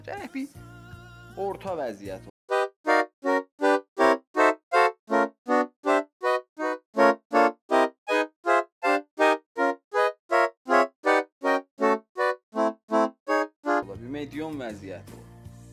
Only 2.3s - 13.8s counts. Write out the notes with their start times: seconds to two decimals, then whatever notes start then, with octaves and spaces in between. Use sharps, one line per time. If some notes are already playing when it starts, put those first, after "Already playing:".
2.50 G4 B4 D#5
2.87 D#4 F#4 A#4 D5 F5
3.24 C#4 F#4 A#4
3.61 D4 G4 B4
3.98 C4 E4 G4 A#4 C#5
4.36 D#4 F#4 A4 C5 E5
4.73 F#4 A4 C5 F5
5.10 A3 C#4 F4 A#4
5.48 B3 D4 F#4
5.85 D4 G4 C5 E5
6.23 F#4 B4 D#5
6.59 D#4 F#4 B4
6.96 A3 C#4 F4 A#4 C#5
7.33 A#3 D4 F4 A4 C#5
7.71 C4 E4 G4 A#4 D#5
8.08 D#4 G#4 B4 D#5 G#5
8.46 F4 G#4 C5 E5
8.83 D4 G4 C5 F5 A5
9.19 D#4 G4 A#4 D#5 G#5
9.57 C#4 F4 A#4
9.93 G#4 B4 D#5
10.31 F4 A#4 C#5 E5
10.68 C4 F4 G#4 C#5 E5
11.05 D#4 G4 B4 D5 F#5
11.43 C#4 F#4 A#4 D#5 G5
11.80 A3 C#4 F#4 A4
12.17 F#4 B4 D5
12.55 A3 C4 E4
12.91 A3 C4 E4
13.28 D#4 G#4 C#5
13.66 D4 F4 G#4